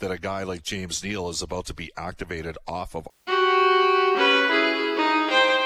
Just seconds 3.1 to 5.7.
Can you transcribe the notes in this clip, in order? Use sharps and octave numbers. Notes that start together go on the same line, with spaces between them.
F#4 G4
C#4 B4
E4 G#4
D#4
C5 G5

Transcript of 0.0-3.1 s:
that a guy like James Neal is about to be activated off of